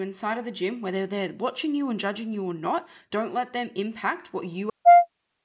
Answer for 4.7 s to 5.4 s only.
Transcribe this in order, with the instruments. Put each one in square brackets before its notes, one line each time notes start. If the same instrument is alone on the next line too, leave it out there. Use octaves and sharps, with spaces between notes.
[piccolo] F5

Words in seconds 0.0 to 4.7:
inside of the gym, whether they're watching you and judging you or not, don't let them impact what you